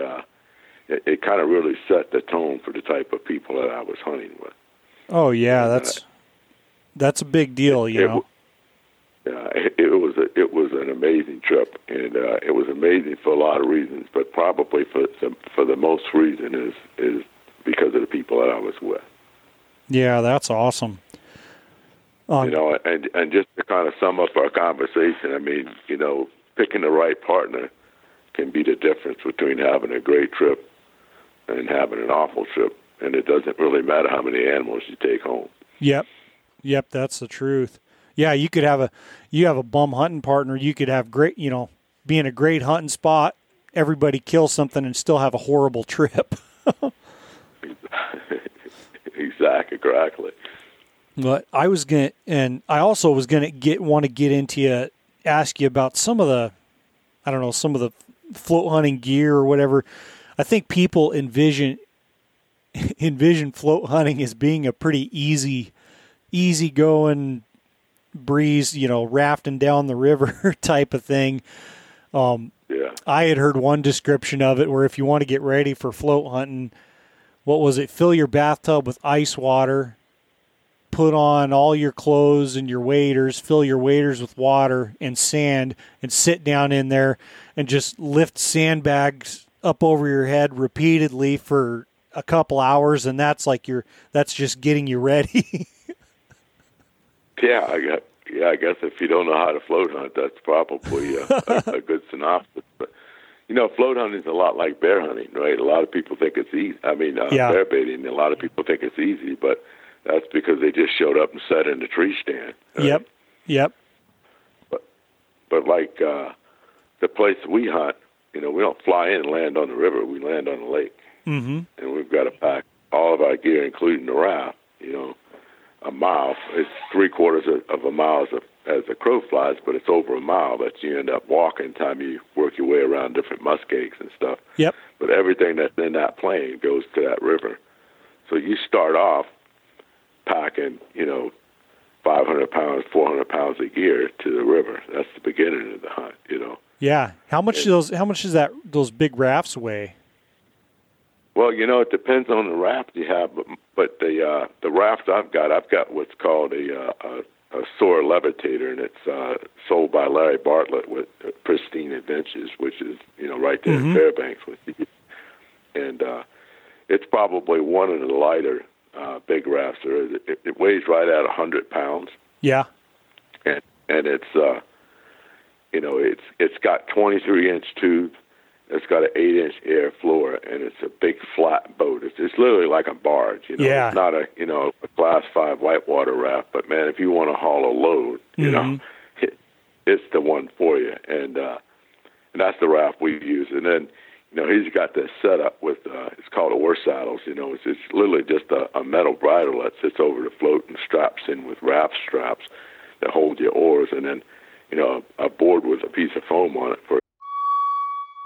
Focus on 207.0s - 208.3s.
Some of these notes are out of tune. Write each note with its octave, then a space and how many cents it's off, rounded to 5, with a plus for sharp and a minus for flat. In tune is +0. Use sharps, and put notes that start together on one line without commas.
C#6 +35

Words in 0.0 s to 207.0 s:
uh, it, it kind of really set the tone for the type of people that I was hunting with. Oh yeah, that's that's a big deal, you it, know. Yeah, it, it was a, it was an amazing trip, and uh, it was amazing for a lot of reasons, but probably for the, for the most reason is is because of the people that I was with. Yeah, that's awesome. Um, you know, and and just to kind of sum up our conversation, I mean, you know, picking the right partner can be the difference between having a great trip and having an awful trip. And it doesn't really matter how many animals you take home. Yep. Yep, that's the truth. Yeah, you could have a you have a bum hunting partner, you could have great, you know, be in a great hunting spot, everybody kill something and still have a horrible trip. exactly, exactly. But I was going to and I also was going to get want to get into you, ask you about some of the I don't know, some of the float hunting gear or whatever. I think people envision envision float hunting as being a pretty easy easy going breeze, you know, rafting down the river type of thing. Um, yeah. I had heard one description of it where if you want to get ready for float hunting, what was it? Fill your bathtub with ice water, put on all your clothes and your waders, fill your waders with water and sand, and sit down in there and just lift sandbags up over your head repeatedly for a couple hours, and that's like your that's just getting you ready. yeah, I got. Yeah, I guess if you don't know how to float hunt, that's probably a, a, a good synopsis. But you know, float hunting is a lot like bear hunting, right? A lot of people think it's easy. I mean, uh, Yeah. bear baiting. A lot of people think it's easy, but that's because they just showed up and sat in the tree stand. right? yep, yep, But but like uh, the place we hunt, you know, we don't fly in and land on the river. We land on the lake, hmm and we've got to pack all of our gear, including the raft. You know, a mile. It's three quarters of, of a mile as, a, as the crow flies, but it's over a mile that you end up walking. Time you work your way around different muskegs and stuff. yep, But everything that's in that plane goes to that river. So you start off packing, you know, 500 pounds, 400 pounds of gear to the river. That's the beginning of the hunt, you know. yeah. How much do those? How much does that those big rafts weigh? Well, you know, it depends on the raft you have, but but the uh, the raft I've got, I've got what's called a uh, a, a SOAR Levitator, and it's uh, sold by Larry Bartlett with uh, Pristine Adventures, which is you know right there Mhm. in Fairbanks with you. And uh, it's probably one of the lighter uh, big rafts there. It, it weighs right at a hundred pounds, Yeah, and and it's uh, you know it's it's got 23 inch tubes. It's got an eight inch air floor, and it's a big flat boat. It's it's literally like a barge. You know, Yeah. it's not a you know a class five whitewater raft, but man, if you want to haul a load, you know, Mhm. it, it's the one for you. And uh, and that's the raft we use. And then you know he's got this setup with uh, it's called oar saddles. You know, it's it's literally just a, a metal bridle that sits over the float and straps in with raft straps that hold your oars, and then you know a board with a piece of foam on it for